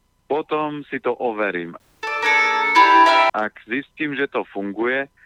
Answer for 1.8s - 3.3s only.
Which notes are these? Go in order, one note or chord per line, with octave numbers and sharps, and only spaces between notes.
A4 D5
A#3 D4 G#4 A4
D4 E4 G4 A#5
E5 G5 E6 F6